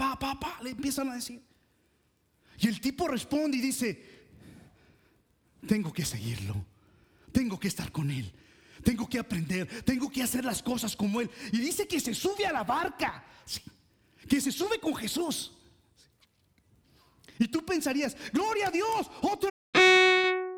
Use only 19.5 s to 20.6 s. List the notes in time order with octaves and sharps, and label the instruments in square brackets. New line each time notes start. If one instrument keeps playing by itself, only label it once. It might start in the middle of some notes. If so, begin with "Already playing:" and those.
[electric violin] F#4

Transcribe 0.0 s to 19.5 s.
pa, pa, pa, le empiezan a decir. Y el tipo responde y dice, tengo que seguirlo, tengo que estar con él, tengo que aprender, tengo que hacer las cosas como él. Y dice que se sube a la barca, que se sube con Jesús. Y tú pensarías, gloria a Dios, otro